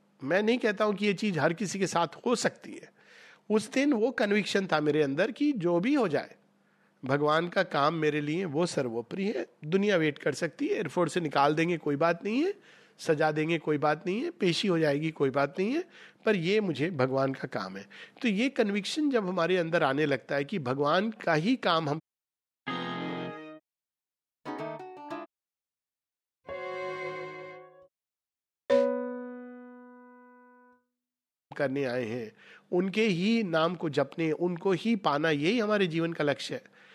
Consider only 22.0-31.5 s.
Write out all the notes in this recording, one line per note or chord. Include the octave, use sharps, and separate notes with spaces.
C3 F3 B3 G#4 A#5 D#6
D#3 D#5
B3 C#4 D#4 F#4 G#4
D#3 A3 A#3 D#4
F#4
D4
G#3 D4 E4 F4
D#3 F#4 C5 C#5
B3 C#5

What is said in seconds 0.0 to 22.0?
मैं नहीं कहता हूँ कि ये चीज़ हर किसी के साथ हो सकती है। उस दिन वो कन्विक्शन था मेरे अंदर कि जो भी हो जाए, भगवान का काम मेरे लिए वो सर्वोपरि है। दुनिया वेट कर सकती है एयरफोर्स से निकाल देंगे, कोई बात नहीं है। सजा देंगे, कोई बात नहीं है। पेशी हो जाएगी, कोई बात नहीं है। पर ये मुझे भगवान का काम है। तो ये कन्विक्शन जब हमारे अंदर आने लगता है कि भगवान का ही काम हम